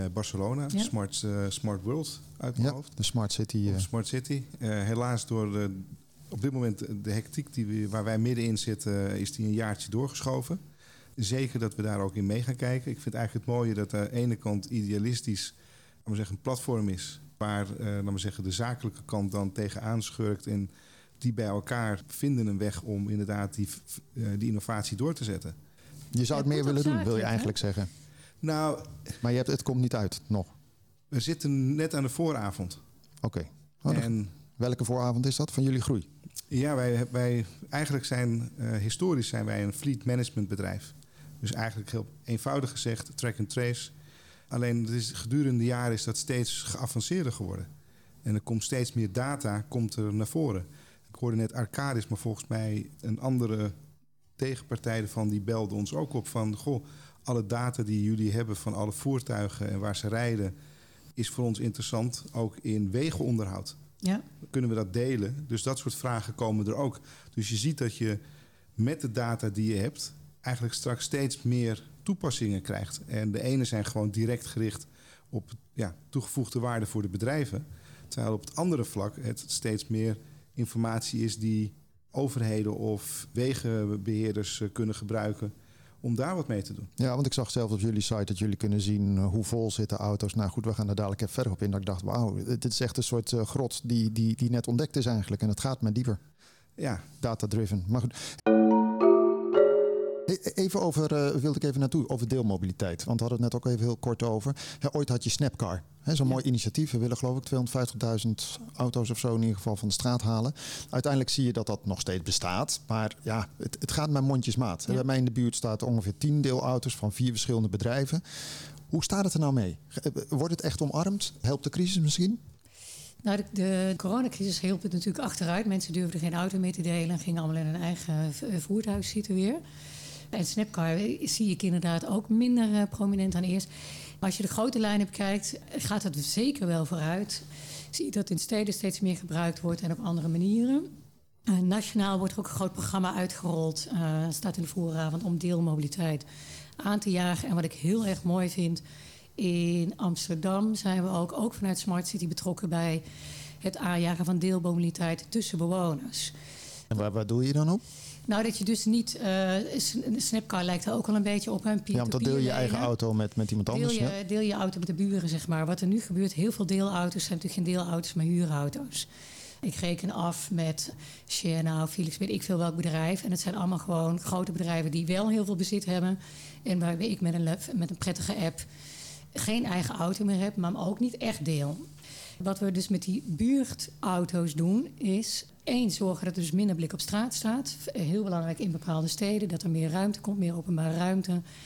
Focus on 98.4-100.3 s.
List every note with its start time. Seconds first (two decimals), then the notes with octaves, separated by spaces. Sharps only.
98.46 A3 E4 A4 C#5
98.71 A#5
99.01 F4 G4 E5
99.53 F#4 G#4 C#5 D5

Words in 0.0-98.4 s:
eh, Barcelona. Ja. Smart, eh, Smart World uit mijn Ja, hoofd. de Smart City. eh, Of Smart City. Eh, helaas door de, op dit moment de hectiek die we, waar wij middenin zitten, is die een jaartje doorgeschoven. Zeker dat we daar ook in mee gaan kijken. Ik vind eigenlijk het mooie dat aan de ene kant idealistisch laten we zeggen, een platform is waar eh, laten we zeggen, de zakelijke kant dan tegenaan schurkt. En die bij elkaar vinden een weg om inderdaad die, eh, die innovatie door te zetten. je zou Ja, het meer willen doen, wil je hè? eigenlijk zeggen. Nou, Maar je hebt, het komt niet uit, nog. we zitten net aan de vooravond. Oké. Oh, en Welke vooravond is dat van jullie groei? ja, wij, wij eigenlijk zijn eh, historisch zijn wij een fleet management bedrijf. Dus eigenlijk heel eenvoudig gezegd, track and trace. Alleen het is, gedurende de jaren is dat steeds geavanceerder geworden. En er komt steeds meer data komt er naar voren. Ik hoorde net Arcadis, maar volgens mij een andere tegenpartij ervan die belde ons ook op van... goh, alle data die jullie hebben van alle voertuigen en waar ze rijden... is voor ons interessant, ook in wegenonderhoud. Ja. Kunnen we dat delen? Dus dat soort vragen komen er ook. Dus je ziet dat je met de data die je hebt... eigenlijk straks steeds meer toepassingen krijgt. En de ene zijn gewoon direct gericht op ja, toegevoegde waarde voor de bedrijven... terwijl op het andere vlak het steeds meer informatie is... die overheden of wegenbeheerders eh, kunnen gebruiken... om daar wat mee te doen. Ja, want ik zag zelf op jullie site dat jullie kunnen zien eh, hoe vol zitten auto's. Nou goed, we gaan er dadelijk even verder op in. Dat ik dacht, wauw, dit is echt een soort eh, grot die, die, die net ontdekt is eigenlijk. En het gaat maar dieper. Ja, Data-driven. Maar goed,